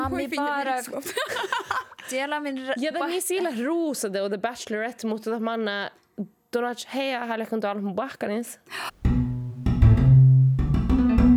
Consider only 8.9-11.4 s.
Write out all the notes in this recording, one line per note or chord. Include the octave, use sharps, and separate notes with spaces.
B2
B2
A2
C3
D3
A3
C4
B3
A3
B3